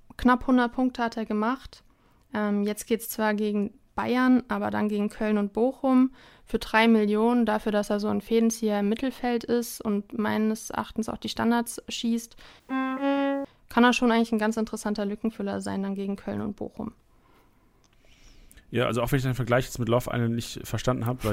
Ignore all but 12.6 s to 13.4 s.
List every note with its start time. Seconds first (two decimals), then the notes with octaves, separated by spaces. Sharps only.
12.70 C4
13.00 C#4